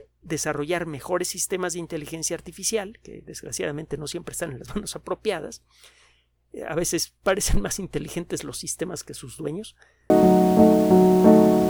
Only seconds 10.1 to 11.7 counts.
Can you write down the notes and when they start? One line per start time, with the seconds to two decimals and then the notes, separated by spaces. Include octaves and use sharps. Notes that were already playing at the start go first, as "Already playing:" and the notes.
Already playing: F#3 A3 D#4 F#4
10.23 F#3
10.57 A3 D#4 F#4
10.91 F#3
11.24 A3 D#4 F#4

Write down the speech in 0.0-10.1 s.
desarrollar mejores sistemas de inteligencia artificial, que desgraciadamente no siempre están en las manos apropiadas. A veces parecen más inteligentes los sistemas que sus dueños,